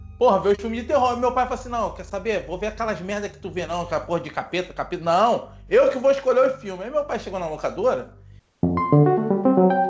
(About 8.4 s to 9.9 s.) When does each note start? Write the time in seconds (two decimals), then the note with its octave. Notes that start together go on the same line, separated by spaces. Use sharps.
8.63 F2
8.77 C6
8.92 D3
9.06 F#4
9.18 A3
9.30 G3
9.45 C4
9.57 F#3
9.70 G5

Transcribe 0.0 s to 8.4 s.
Porra, ver os filmes de terror. Meu pai falou assim: não, quer saber? Vou ver aquelas merda que tu vê, não, aquela porra de capeta, capeta. Não, eu que vou escolher o filme. Aí meu pai chegou na locadora